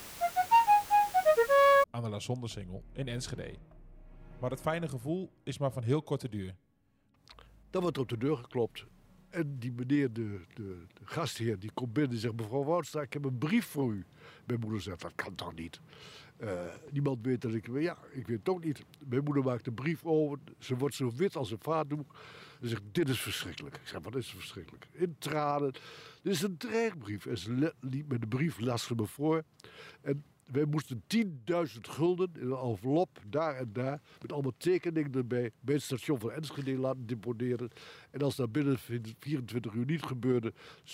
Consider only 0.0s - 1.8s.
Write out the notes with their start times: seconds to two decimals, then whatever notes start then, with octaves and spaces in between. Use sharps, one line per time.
0.21 F5
0.36 F#5
0.51 A#5
0.67 G#5
0.90 G#5
1.14 F#5
1.25 D#5
1.37 A#4
1.48 C#5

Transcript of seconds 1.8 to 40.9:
aan de La Zondersingel in Enschede. Maar het fijne gevoel is maar van heel korte duur. Dan wordt er op de deur geklopt. En die meneer, de, de, gastheer, die komt binnen en zegt... mevrouw Woudstra, ik heb een brief voor u. Mijn moeder zegt, dat kan toch niet? Uh, niemand weet dat ik... Ja, ik weet het ook niet. Mijn moeder maakt de brief over. Ze wordt zo wit als een vaatdoek. Ze zegt, dit is verschrikkelijk. Ik zeg, wat is verschrikkelijk? In tranen. Dit is een dreigbrief. En ze liet me de brief, las ze me voor. En wij moesten 10.000 gulden in een envelop, daar en daar, met allemaal tekeningen erbij, bij het station van Enschede laten deponeren. En als dat binnen 24 uur niet gebeurde,